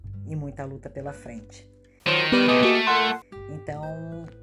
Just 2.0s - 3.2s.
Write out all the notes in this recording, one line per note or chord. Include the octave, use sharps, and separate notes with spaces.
D#3 F3 F#3
G3 B3 B4
C3 A3 G4 G#4 D#5
A3 A#3 F#4
A#2 A4 F#5 C6